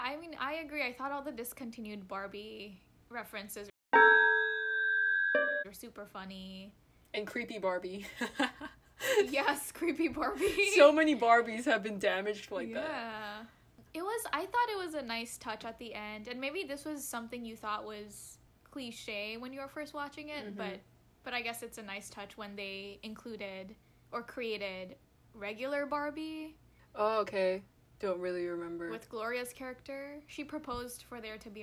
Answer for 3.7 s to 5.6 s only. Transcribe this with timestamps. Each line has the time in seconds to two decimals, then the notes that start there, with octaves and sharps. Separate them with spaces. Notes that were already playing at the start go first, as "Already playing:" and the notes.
3.93 A4 A#5 G6 G#6
5.35 D5